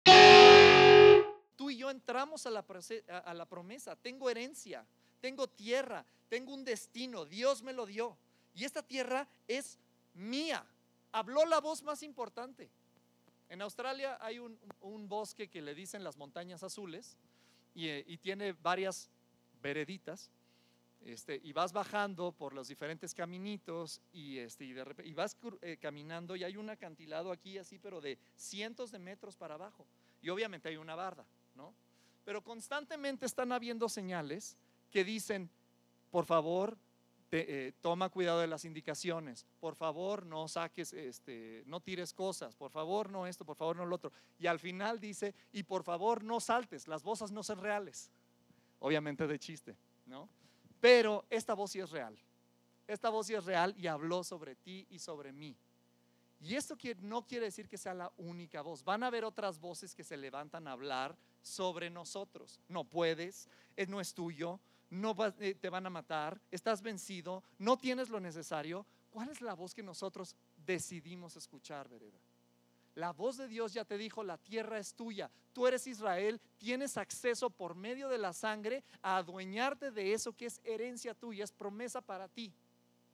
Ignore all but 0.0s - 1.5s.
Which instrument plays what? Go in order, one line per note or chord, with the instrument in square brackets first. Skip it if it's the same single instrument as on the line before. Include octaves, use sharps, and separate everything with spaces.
[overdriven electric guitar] F#4 G#4